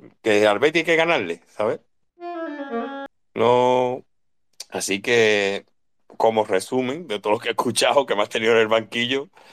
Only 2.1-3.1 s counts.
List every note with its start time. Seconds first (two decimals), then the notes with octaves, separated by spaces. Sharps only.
2.19 F4
2.34 E4
2.46 D4
2.59 C#4
2.70 A#3
2.81 C#4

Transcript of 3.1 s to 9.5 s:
No. Así que, como resumen de todo lo que he escuchado, que me has tenido en el banquillo,